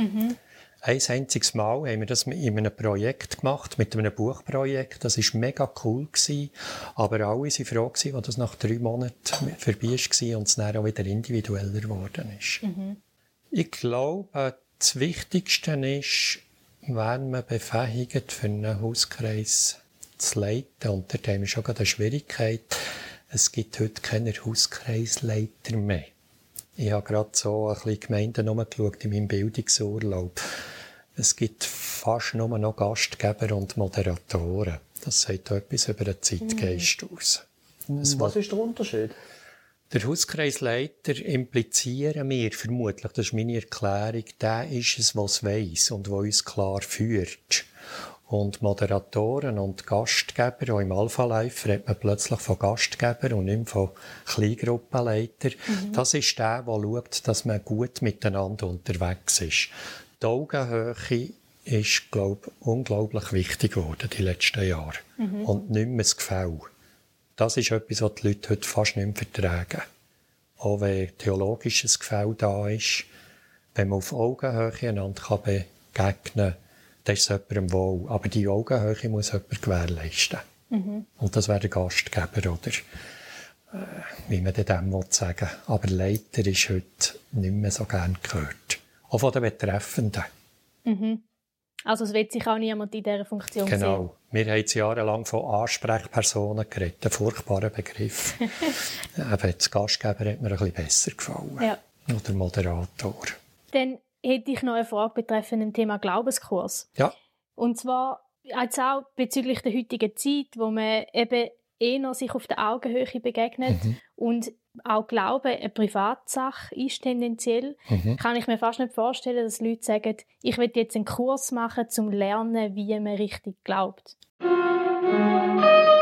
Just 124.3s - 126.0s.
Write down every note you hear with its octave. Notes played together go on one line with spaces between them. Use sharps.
F4 F#4
G#3 F#4
D#5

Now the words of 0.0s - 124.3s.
Mhm. Ein einziges Mal haben wir das in einem Projekt gemacht, mit einem Buchprojekt. Das war mega cool. Gewesen. Aber alle waren froh, gewesen, als das nach drei Monaten vorbei war und es dann auch wieder individueller geworden ist. Mhm. Ich glaube, das Wichtigste ist, wenn man befähigt, für einen Hauskreis zu leiten, und da haben wir schon eine Schwierigkeit, es gibt heute keine Hauskreisleiter mehr. Ich habe gerade so ein bisschen Gemeinden umgeschaut in meinem Bildungsurlaub. Es gibt fast nur noch Gastgeber und Moderatoren. Das sagt etwas über den Zeitgeist mhm. aus. Das Was ist der Unterschied? Der Hauskreisleiter implizieren wir vermutlich, das ist meine Erklärung, der ist es, was weiß und was uns klar führt. Und Moderatoren und Gastgeber, auch im Alpha Life redet man plötzlich von Gastgeber und nicht von Kleingruppenleiter. Mhm. Das ist der, der schaut, dass man gut miteinander unterwegs ist. Die Augenhöhe ist, glaube ich, unglaublich wichtig geworden die letzten Jahre. Mhm. Und nicht mehr das Gefühl. Das ist etwas, was die Leute heute fast nicht mehr vertragen. Auch wenn theologisches Gefühl da ist, wenn man auf Augenhöhe einander begegnen kann, dann ist es jemandem wohl. Aber die Augenhöhe muss jemand gewährleisten. Mhm. Und das wäre der Gastgeber, oder? Äh, wie man dem sagen will. Aber Leiter ist heute nicht mehr so gern gehört. Auch von den Betreffenden. Mhm. Also es wird sich auch niemand in dieser Funktion Genau. Sehen. Wir haben jetzt jahrelang von Ansprechpersonen geredet. Ein furchtbarer Begriff. Aber als Gastgeber hat mir ein bisschen besser gefallen. Ja. Oder Moderator. Dann hätte ich noch eine Frage betreffend dem Thema Glaubenskurs. Ja. Und zwar als auch bezüglich der heutigen Zeit, wo man eben eher sich auf der Augenhöhe begegnet mhm. und auch Glauben eine Privatsache ist tendenziell, mhm. kann ich mir fast nicht vorstellen, dass Leute sagen, ich will jetzt einen Kurs machen, zum lernen, wie man richtig glaubt.